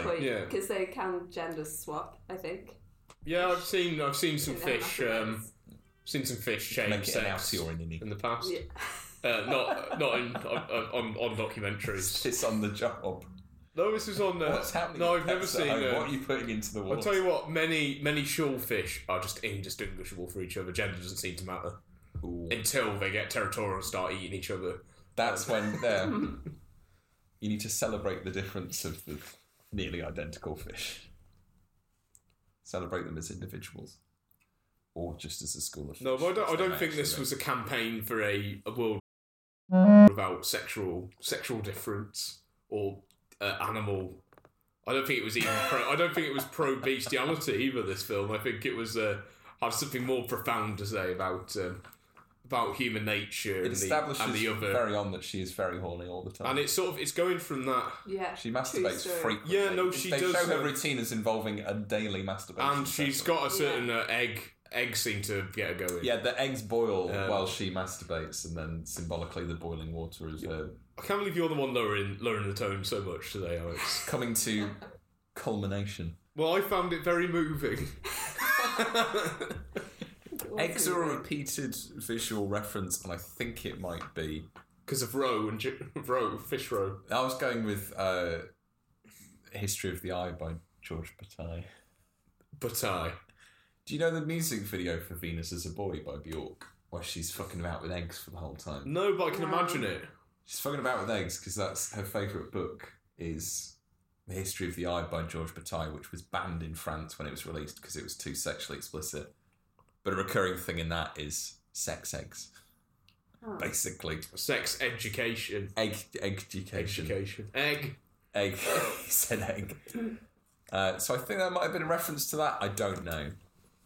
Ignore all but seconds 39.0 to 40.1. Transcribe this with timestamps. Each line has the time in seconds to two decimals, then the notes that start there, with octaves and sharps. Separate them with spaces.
39.72 F#3
39.84 G#3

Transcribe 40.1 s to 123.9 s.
without sexual sexual difference or uh, animal. I don't think it was even. Pro, I don't think it was pro bestiality either. This film, I think it was uh, had something more profound to say about um, about human nature It and the, establishes and the other. very on that she is very horny all the time. and it's sort of it's going from that, Yeah. she masturbates story. frequently. Yeah, no, she they does, show her uh, routine as involving a daily masturbation. and she's session. got a certain uh, egg. Eggs seem to get her going. Yeah, the eggs boil Um, while she masturbates, and then symbolically the boiling water is uh, I can't believe you're the one lowering lowering the tone so much today, Alex. coming to culmination. Well, I found it very moving. Eggs are a repeated visual reference, and I think it might be. Because of roe and roe, fish roe. I was going with uh, History of the Eye by George Bataille. But I. Do you know the music video for Venus as a Boy by Bjork, where she's fucking about with eggs for the whole time? No, but I can No. imagine it. She's fucking about with eggs because that's her favourite book is The History of the Eye by George Bataille, which was banned in France when it was released because it was too sexually explicit. But a recurring thing in that is sex eggs, Oh. basically. Sex education. Egg, egg education. Education. Egg. Egg. he said egg. Uh, so I think that might have been a reference to that. I don't know.